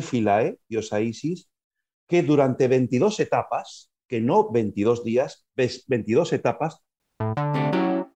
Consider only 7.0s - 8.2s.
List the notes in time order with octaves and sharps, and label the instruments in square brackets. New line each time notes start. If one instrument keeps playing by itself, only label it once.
[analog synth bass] A2
D3
[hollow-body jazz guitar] C3 A3 D4
[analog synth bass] F#3 [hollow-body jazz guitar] C#4 E4 G4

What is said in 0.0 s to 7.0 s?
Philae, diosa Isis, que durante 22 etapas, que no 22 días, 22 etapas,